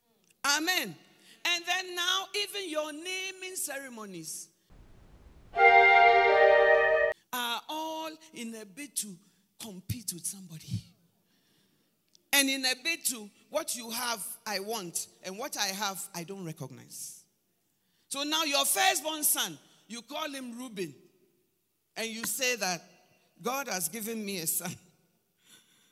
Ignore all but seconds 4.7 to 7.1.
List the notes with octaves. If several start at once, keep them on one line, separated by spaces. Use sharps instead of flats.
G4 A#4 F5
D5 D#5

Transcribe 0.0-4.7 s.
Amen. And then now, even your naming ceremonies